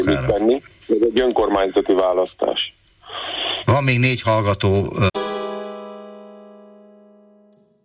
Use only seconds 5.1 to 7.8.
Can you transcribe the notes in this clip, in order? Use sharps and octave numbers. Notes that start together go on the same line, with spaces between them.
G#3 E4 G4 B4 G#5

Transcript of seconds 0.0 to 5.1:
tenni. Ez egy önkormányzati választás. Van még négy hallgató,